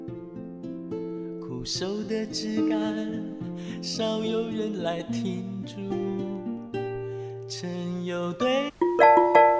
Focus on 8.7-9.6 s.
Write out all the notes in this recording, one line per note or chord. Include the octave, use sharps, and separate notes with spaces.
F4
A#4 D5 F5 A5
F4
A#4 D5 F5 A5